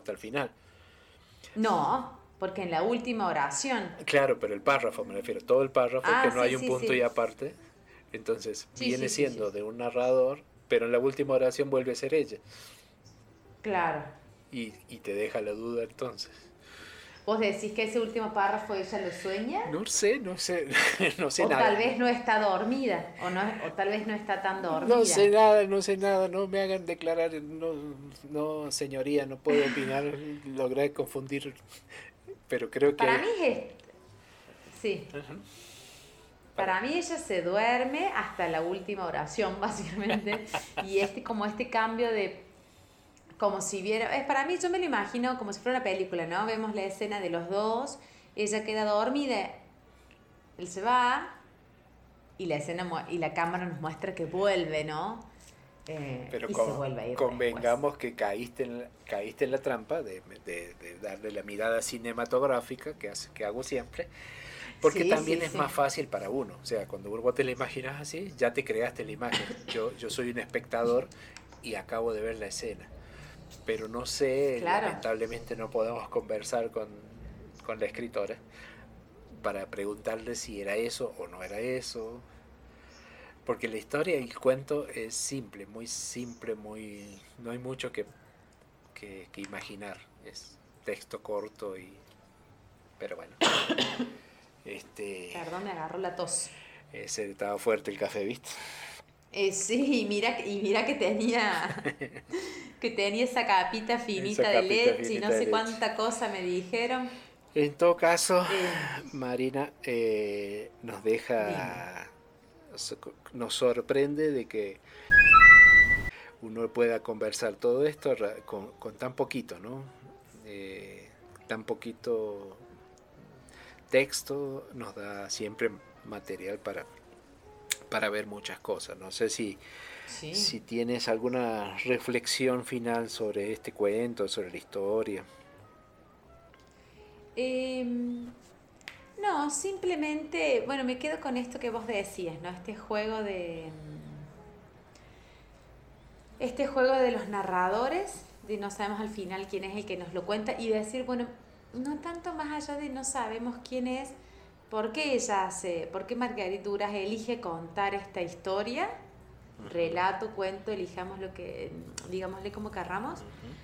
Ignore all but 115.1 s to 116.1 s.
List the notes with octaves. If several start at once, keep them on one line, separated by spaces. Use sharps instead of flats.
G#6
D#7
E7
E6
B6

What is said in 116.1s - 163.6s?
uno pueda conversar todo esto con, tan poquito, ¿no? tan poquito texto nos da siempre material para, para ver muchas cosas. No sé si si tienes alguna reflexión final sobre este cuento, sobre la historia. Em, no, simplemente, bueno, me quedo con esto que vos decías, ¿no? Este juego de... Este juego de los narradores, de no sabemos al final quién es el que nos lo cuenta, y decir, bueno, no tanto más allá de no sabemos quién es, por qué ella hace, por qué Margarita Duras elige contar esta historia, relato, cuento, elijamos lo que, digámosle como querramos.